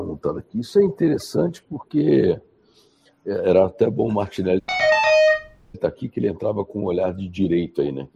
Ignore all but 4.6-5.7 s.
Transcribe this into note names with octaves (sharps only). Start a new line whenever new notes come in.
F#5
D#5
A5
D#5